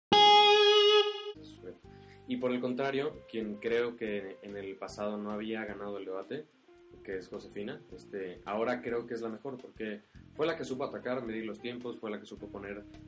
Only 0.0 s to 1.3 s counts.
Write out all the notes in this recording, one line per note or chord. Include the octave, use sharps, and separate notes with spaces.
G#4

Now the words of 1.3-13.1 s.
eso. Y por el contrario, quien creo que en el pasado no había ganado el debate, que es Josefina, este, ahora creo que es la mejor porque fue la que supo atacar, medir los tiempos, fue la que supo poner